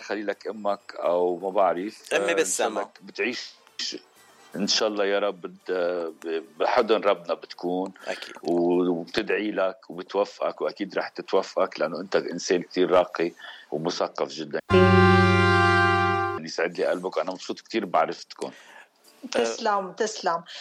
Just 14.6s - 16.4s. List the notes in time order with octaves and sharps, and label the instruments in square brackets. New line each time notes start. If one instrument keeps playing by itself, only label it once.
[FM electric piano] G2 F#3 [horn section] F4 G4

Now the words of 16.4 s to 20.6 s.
يسعد لي قلبك أنا مبسوط كثير بعرفتكم. تسلم تسلم.